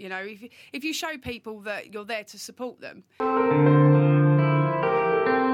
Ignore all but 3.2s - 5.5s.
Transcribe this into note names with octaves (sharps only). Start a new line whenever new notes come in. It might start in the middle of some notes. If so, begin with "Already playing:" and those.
Already playing: C4 A4
A#4
D3
C5
F3
E4
G4 A#4
A4
C4